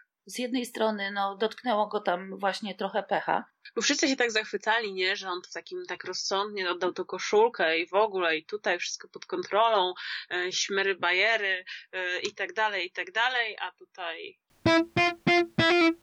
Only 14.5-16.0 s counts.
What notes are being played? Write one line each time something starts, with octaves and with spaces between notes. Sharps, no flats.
E4
F4
F4
E4
F4
E4